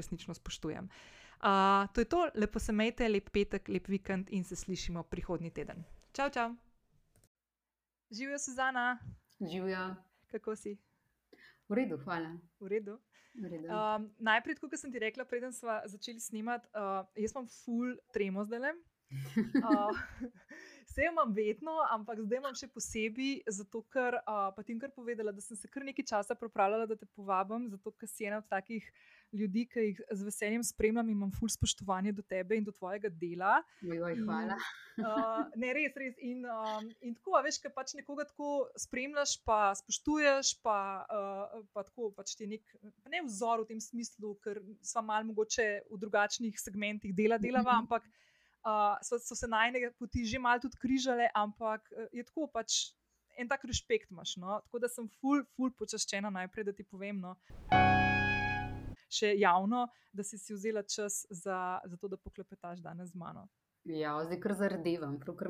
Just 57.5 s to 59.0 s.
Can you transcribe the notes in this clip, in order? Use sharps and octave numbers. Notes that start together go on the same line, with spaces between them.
C2 G2 C#5 F#5 G#5